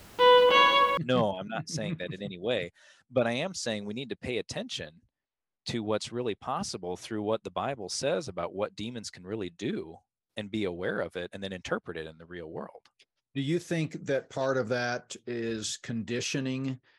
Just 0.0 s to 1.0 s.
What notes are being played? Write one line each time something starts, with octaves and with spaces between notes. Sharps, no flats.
B4
C#5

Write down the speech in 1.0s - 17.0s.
No, I'm not saying that in any way, but I am saying we need to pay attention to what's really possible through what the Bible says about what demons can really do and be aware of it and then interpret it in the real world. Do you think that part of that is conditioning